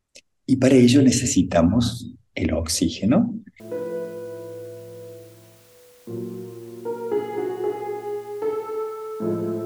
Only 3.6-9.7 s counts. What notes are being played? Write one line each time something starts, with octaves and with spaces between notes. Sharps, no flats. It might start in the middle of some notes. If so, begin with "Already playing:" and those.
Already playing: A2 F3
B4
A#2 F#3
A#4
G#4
F#4
G#4
A4
A2 F3 G#3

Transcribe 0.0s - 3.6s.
Y para ello necesitamos el oxígeno